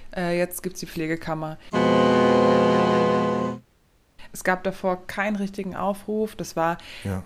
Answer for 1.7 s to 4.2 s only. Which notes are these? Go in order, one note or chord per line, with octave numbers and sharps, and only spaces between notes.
F2 B2 F3 G#3 B3 C5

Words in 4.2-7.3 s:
Es gab davor keinen richtigen Aufruf. Das war Ja.